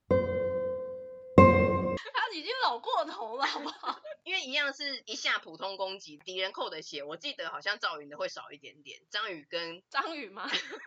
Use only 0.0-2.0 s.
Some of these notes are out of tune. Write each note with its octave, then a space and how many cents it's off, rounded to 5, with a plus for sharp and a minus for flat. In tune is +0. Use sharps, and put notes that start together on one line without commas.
C5 -30
C5 +15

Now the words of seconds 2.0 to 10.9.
他已经老过头了，好不好？因为一样是一下普通攻击，敌人扣的血，我记得好像赵云的会少一点点。张宇跟张宇吗？